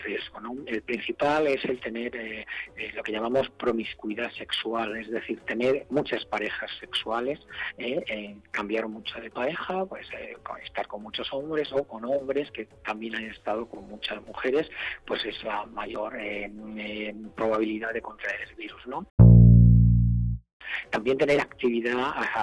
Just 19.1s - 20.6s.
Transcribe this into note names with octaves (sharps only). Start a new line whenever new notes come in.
A#1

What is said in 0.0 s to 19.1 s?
riesgo. El principal es el tener lo que llamamos promiscuidad sexual, es decir, tener muchas parejas sexuales, cambiar mucho de pareja, pues estar con muchos hombres o con hombres que también han estado con muchas mujeres, pues es la mayor eh, eh, probabilidad de contraer el virus.